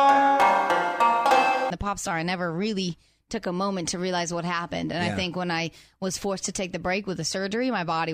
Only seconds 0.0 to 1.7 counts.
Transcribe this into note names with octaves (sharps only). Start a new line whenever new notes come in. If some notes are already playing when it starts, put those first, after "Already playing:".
Already playing: C#4
C3
G3 A#3
F3
A#3
C#4
F3 C4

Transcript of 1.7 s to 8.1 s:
the pop star, I never really took a moment to realize what happened. And Yeah. I think when I was forced to take the break with the surgery, my body